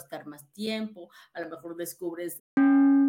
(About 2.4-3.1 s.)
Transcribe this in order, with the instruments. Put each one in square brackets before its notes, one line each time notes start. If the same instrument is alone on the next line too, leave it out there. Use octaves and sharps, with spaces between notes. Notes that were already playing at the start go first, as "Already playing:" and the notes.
[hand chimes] C#4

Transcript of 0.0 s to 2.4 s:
estar más tiempo, a lo mejor descubres